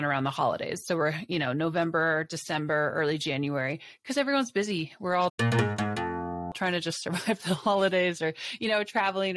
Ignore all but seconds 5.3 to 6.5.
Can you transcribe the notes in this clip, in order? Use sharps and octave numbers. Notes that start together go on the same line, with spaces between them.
A#2
A#2
G#2
G#2
F2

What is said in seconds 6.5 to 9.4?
trying to just survive the holidays or you know traveling